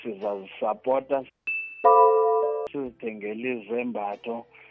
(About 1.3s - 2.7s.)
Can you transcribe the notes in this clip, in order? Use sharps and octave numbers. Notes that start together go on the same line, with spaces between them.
E7
A4 C5 F5 B5 D6
D5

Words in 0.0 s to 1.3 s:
sizazisapota